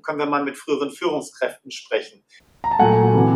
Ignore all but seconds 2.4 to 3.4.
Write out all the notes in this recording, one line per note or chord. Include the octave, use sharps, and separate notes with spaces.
A#5
A5
A#2 F#3 A3 F#5 G#5
C3 E3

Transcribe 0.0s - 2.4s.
Können wir mal mit früheren Führungskräften sprechen?